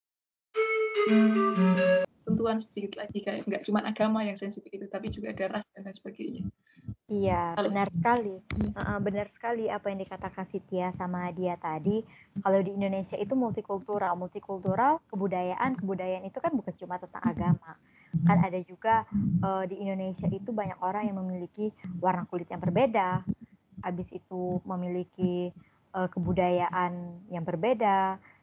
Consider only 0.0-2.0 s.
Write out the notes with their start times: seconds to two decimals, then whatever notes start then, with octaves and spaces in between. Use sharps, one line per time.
0.55 A4
0.95 G#4
1.08 A3
1.34 G4
1.55 F#3
1.76 C#5